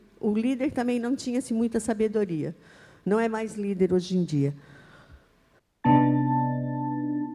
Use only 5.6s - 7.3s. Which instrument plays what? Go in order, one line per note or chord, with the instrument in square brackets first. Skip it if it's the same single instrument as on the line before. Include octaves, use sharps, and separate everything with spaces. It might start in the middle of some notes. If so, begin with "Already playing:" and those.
[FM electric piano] C3 B3 D4 D#4 A5 A6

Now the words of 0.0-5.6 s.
o líder também não tinha assim, muita sabedoria. Não é mais líder hoje em dia.